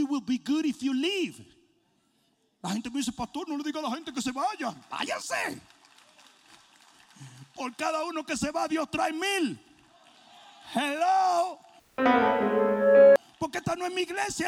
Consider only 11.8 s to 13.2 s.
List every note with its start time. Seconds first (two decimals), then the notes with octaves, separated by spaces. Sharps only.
11.98 C4
12.06 B3
12.14 A#3
12.21 A3 C#5
12.40 G#3
12.50 A4
12.77 C#5
12.95 C#4